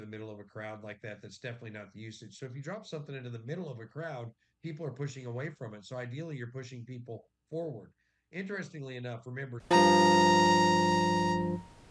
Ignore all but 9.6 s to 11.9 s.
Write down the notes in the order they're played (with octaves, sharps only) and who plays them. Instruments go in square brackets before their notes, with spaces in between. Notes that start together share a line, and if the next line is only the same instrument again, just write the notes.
[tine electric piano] G2 F3 [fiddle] A#5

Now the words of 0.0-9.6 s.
the middle of a crowd like that. That's definitely not the usage. So if you drop something into the middle of a crowd, people are pushing away from it. So ideally, you're pushing people forward. Interestingly enough, remember